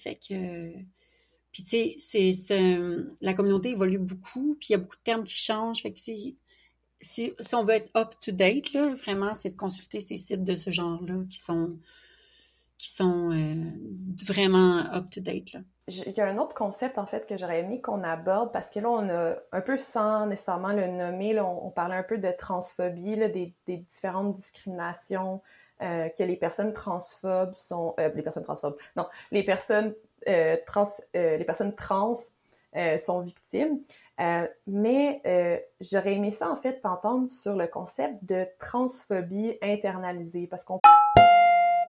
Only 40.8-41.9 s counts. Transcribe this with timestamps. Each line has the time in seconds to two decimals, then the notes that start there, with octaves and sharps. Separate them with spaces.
40.84 G#5 E6
41.17 F5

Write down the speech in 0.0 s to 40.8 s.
Fait que, puis tu sais, c'est la communauté évolue beaucoup, puis il y a beaucoup de termes qui changent. Fait que si, si on veut être up to date, là, vraiment, c'est de consulter ces sites de ce genre-là qui sont qui sont euh, vraiment up to date. Là. Il y a un autre concept en fait que j'aurais aimé qu'on aborde parce que là on a un peu sans nécessairement le nommer, là, on, parlait un peu de transphobie, là, des, différentes discriminations euh, que les personnes transphobes sont, euh, les personnes transphobes, non, les personnes trans, les personnes trans sont victimes. mais j'aurais aimé ça en fait t'entendre sur le concept de transphobie internalisée parce qu'on